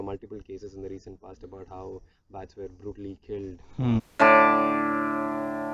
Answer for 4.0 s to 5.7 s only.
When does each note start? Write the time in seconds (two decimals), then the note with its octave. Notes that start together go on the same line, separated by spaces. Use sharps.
4.19 A2 D3 A5 D6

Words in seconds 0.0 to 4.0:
are multiple cases in the recent past about how bats were brutally killed, Hmm.